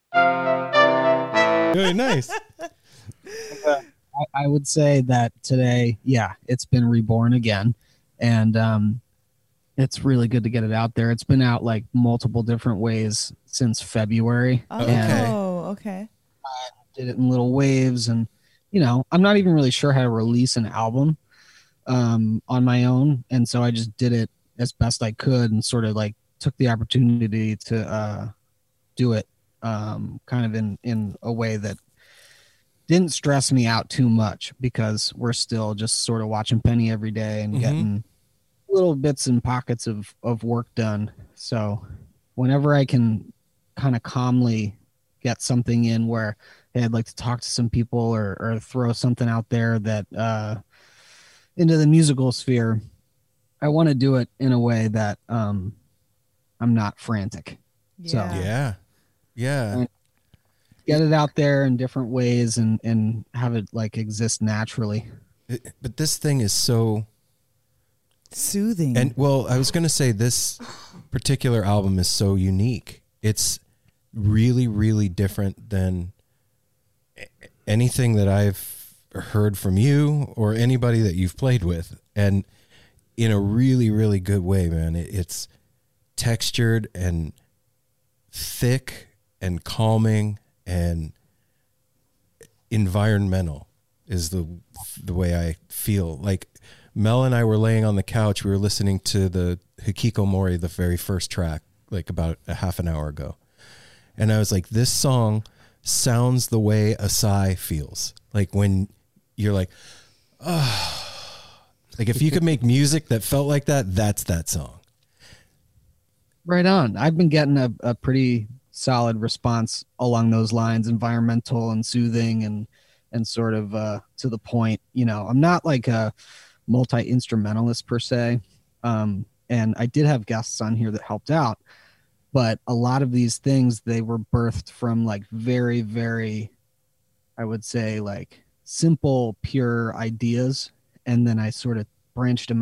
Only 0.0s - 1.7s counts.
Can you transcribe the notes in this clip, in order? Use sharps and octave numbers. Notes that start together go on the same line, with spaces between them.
C3 F3 F5
E5
C3 E3 D5
E5
A2 E3 E5